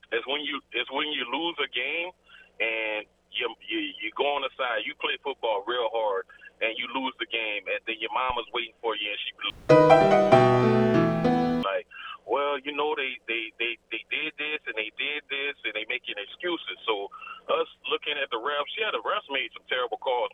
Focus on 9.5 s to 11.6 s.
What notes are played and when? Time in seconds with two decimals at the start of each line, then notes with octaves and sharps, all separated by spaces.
9.69 D#3 B4 D#5
9.90 E5 G5
10.01 G3
10.11 D#5 F#5
10.32 B2 E5 G5
10.63 A3
10.94 E3
11.24 B3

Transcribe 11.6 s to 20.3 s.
like, "Well, you know they they they they did this and they did this, and they making excuses." So us looking at the refs, yeah, the refs made some terrible calls.